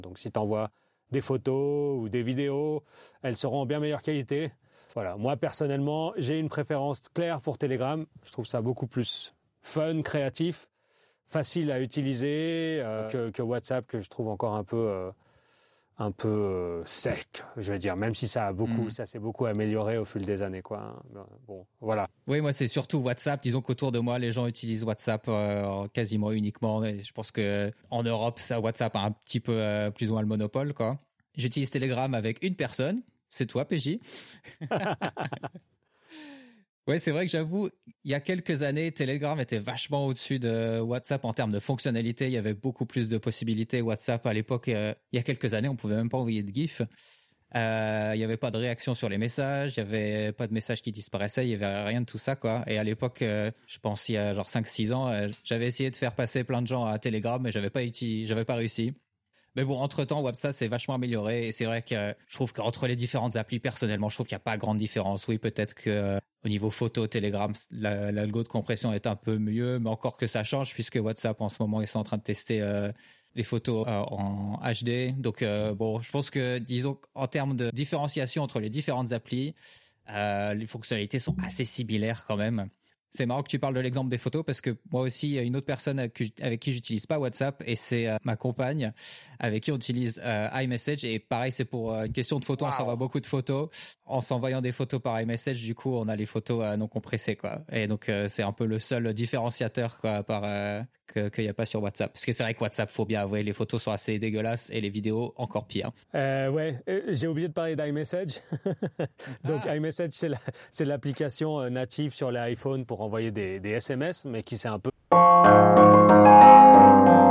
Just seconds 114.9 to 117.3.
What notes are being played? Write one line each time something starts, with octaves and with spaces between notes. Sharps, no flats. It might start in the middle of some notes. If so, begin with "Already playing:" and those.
F3 C#6
G#2
G#2 C#6
C6
G#2 A#5
G#5
C4 A#5
G2
F3